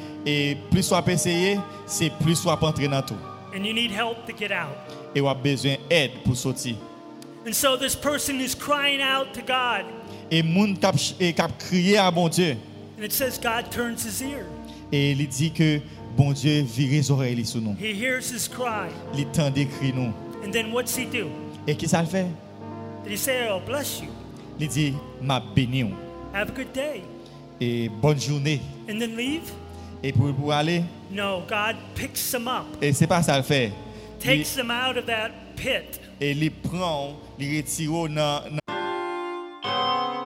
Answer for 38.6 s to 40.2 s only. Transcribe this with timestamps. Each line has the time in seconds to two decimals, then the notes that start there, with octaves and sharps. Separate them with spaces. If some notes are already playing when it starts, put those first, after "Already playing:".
38.68 D4 F4 G4
39.64 C#3 B3 C4 G#4 C6